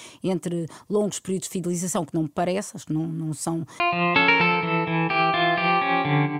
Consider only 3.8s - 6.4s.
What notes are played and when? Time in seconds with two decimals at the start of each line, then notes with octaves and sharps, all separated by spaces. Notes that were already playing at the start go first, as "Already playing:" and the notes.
Already playing: F4
3.93 F3
4.16 C#4 A4
4.28 A#4
4.40 F3 A4
4.63 E3
4.87 E3
5.10 E3 G4
5.34 E3 F4
5.57 F3 G4
5.81 C#4
6.05 D3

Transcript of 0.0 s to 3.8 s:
entre longos períodos de fidelização, que não me parece, acho que não, não são